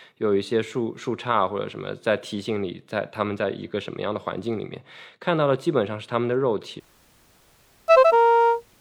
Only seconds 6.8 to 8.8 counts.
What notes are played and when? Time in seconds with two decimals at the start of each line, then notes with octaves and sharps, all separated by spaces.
7.89 E5
7.97 C5
8.04 E5
8.12 A#4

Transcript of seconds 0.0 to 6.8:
有一些树树杈或者什么在提醒你，在他们在一个什么样的环境里面看到的，基本上是他们的肉体。